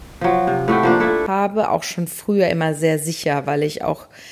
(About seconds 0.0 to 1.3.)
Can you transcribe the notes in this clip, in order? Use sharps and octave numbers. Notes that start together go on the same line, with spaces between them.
F3 F#3
C3
A2 A3 F#4 G5
F3 A#3 D4
A3 E4 A4